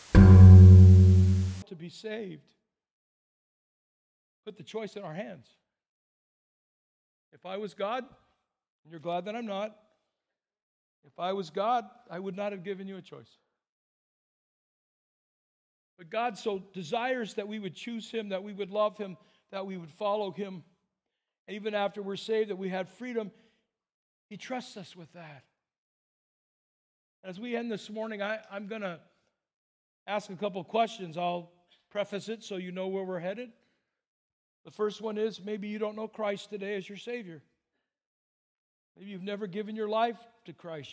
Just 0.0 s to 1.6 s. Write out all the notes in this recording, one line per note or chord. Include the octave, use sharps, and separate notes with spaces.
F#2 G3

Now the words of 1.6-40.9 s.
to be saved put the choice in our hands. If I was God, and you're glad that I'm not, if I was God, I would not have given you a choice. But God so desires that we would choose Him, that we would love Him, that we would follow Him. And even after we're saved, that we had freedom, He trusts us with that. As we end this morning, I, am going to ask a couple questions. I'll preface it so you know where we're headed. The first one is maybe you don't know Christ today as your Savior. Maybe you've never given your life to Christ.